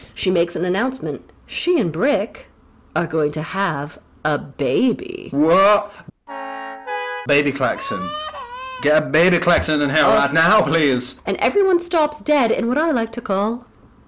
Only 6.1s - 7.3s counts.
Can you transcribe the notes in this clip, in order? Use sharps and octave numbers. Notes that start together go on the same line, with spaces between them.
A3 C#4 G5 A#5
G#4 B4 G#5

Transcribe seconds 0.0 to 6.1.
She makes an announcement. She and Brick are going to have a baby. What?